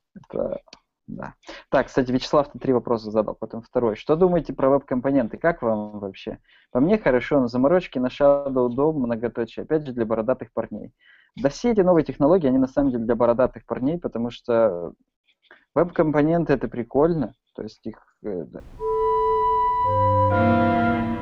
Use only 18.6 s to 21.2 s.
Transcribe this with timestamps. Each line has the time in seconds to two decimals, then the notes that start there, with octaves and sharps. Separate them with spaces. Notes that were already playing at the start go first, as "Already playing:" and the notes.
18.80 A4 B5
19.85 G2 C5
20.31 A#2 E3 F5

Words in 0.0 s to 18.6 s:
Это да. Так, кстати, Вячеслав три вопроса задал, потом второй. Что думаете про веб-компоненты? Как вам вообще? По мне хорошо, но заморочки на Shadow DOM многоточие, опять же, для бородатых парней. Да все эти новые технологии, они на самом деле для бородатых парней, потому что веб-компоненты это прикольно, то есть их, э,